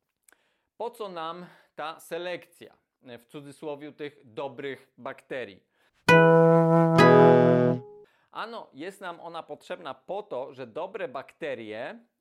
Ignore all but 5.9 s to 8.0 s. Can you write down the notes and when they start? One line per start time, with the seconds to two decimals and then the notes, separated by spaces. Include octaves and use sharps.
6.08 E3 B4
6.98 B2 G#4 B5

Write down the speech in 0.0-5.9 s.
Po co nam ta selekcja? W cudzysłowie tych dobrych bakterii.